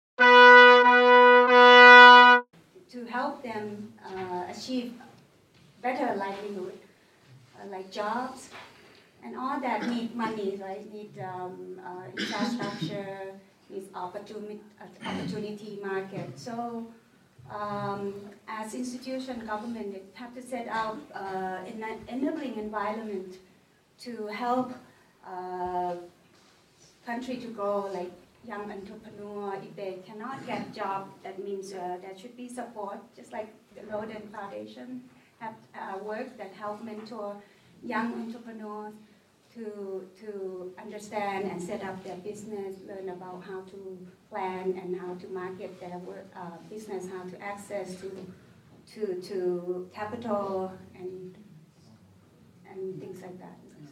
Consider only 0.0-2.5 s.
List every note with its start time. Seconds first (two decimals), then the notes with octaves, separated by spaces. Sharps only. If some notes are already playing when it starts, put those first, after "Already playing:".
0.20 B3 B4
0.84 B3 B4
1.48 B3 B4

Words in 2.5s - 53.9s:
to help them uh, achieve better livelihood, uh, like jobs, and all that need money, right? Need um, uh, infrastructure, needs opportunity, market. So, um, as institution, government, they have to set up uh, an enabling environment to help uh, country to grow, like young entrepreneur. If they cannot get job, that means uh, there should be support, just like the Roden Foundation have uh, work that help mentor young entrepreneurs to, to understand and set up their business, learn about how to plan and how to market their work, uh, business, how to access to, to, to capital and, and things like that.